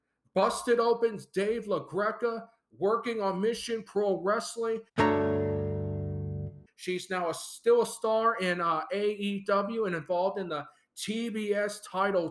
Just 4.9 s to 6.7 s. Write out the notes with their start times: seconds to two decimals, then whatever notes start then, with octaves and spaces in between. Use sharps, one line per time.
4.98 D2 G2 A3 D4 C#5 A#5